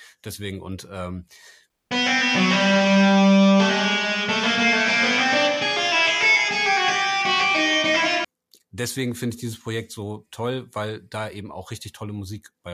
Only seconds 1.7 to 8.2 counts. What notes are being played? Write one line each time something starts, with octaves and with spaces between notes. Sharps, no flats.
B3
C4
B3
F#3
G3
A3
G#3
A3
A#3
A#3
A3
A#3
B3
C4
D4
G#4
F4
E4
G#4
A4
G#4
G#4
G4
F#4
G4
F#4
G4
D#4
D#4
E4
F4